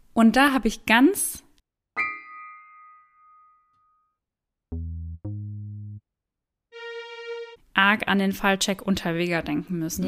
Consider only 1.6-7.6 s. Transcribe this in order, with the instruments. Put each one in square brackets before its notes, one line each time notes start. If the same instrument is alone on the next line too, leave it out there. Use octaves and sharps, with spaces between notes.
[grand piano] D#6 B6 C7 D7
[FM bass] E2
G#2
[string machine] A#4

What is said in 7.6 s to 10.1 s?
arg an den Fallcheck Unterweger denken müssen.